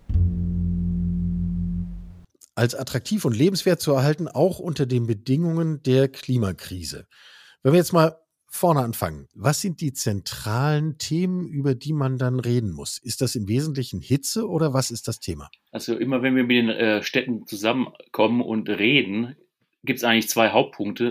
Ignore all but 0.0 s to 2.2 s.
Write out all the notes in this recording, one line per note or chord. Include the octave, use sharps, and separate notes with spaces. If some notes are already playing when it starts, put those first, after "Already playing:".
F#1 F2